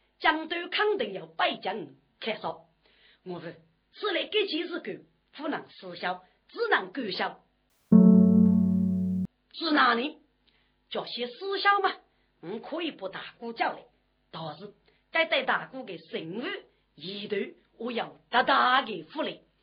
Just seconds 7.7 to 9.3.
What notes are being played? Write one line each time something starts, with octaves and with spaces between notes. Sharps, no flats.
G2 F#3 A3